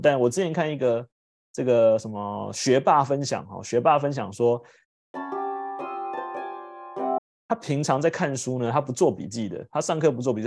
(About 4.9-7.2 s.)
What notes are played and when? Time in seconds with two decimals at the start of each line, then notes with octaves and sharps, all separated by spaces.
5.14 C#4 A5 B5
5.32 G4
5.79 F4 C6 D#6 E6
6.13 C5 A5
6.34 D5 G#5 D6
6.96 G3 C4 E5 F#5